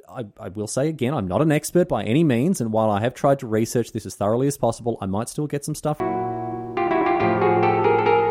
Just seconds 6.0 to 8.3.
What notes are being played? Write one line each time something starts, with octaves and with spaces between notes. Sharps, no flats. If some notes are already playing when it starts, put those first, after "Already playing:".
Already playing: A#2 F#3 E4 F#4
F4 G4
E4 F#4
F4 G4
A2 F3 F4 G4
F#4 G#4
G4 A4
G#4 A#4
A4
G#4 A#4